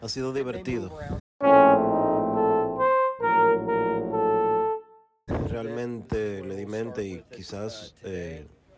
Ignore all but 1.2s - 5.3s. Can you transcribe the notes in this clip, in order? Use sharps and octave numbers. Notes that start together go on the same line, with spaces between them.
A#1 A2 A3 C4 C#4
D#4
A4
C5
A#1 A2 F#3 A#4
A#4
A4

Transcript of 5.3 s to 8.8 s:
Realmente le di mente y quizás eh,